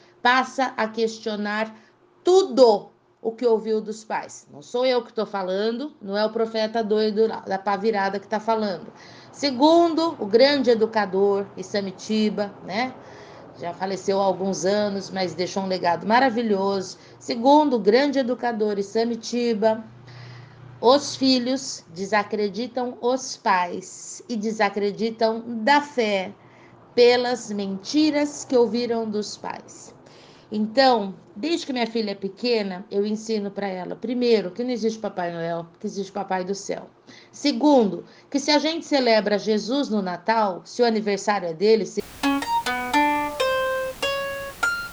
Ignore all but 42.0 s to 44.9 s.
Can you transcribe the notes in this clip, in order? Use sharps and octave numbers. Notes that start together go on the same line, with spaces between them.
C#4
A#5
B3
D4
C5
C#5
F6